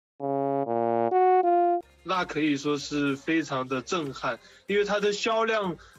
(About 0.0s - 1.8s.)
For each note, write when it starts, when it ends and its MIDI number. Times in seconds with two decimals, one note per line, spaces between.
0.21 0.64 49
0.67 1.09 46
1.11 1.43 66
1.43 1.76 65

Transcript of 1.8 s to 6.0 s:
那可以说是非常的震撼，因为它的销量